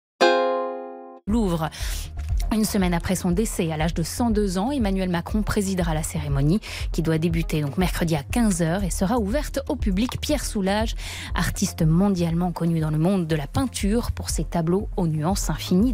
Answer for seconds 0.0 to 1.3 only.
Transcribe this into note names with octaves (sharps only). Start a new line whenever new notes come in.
C4 F4 G#4 C5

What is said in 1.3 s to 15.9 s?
Louvre. Une semaine après son décès, à l'âge de 102 ans, Emmanuel Macron présidera la cérémonie qui doit débuter donc mercredi à 15h et sera ouverte au public. Pierre Soulages, artiste mondialement connu dans le monde de la peinture pour ses tableaux aux nuances infinies